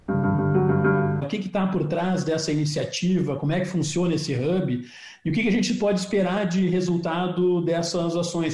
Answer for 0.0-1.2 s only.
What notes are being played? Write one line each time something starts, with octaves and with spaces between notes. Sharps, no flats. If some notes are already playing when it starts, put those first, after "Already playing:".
G2 C#3
G2
C#3
G2 D3
F#3
G2
G2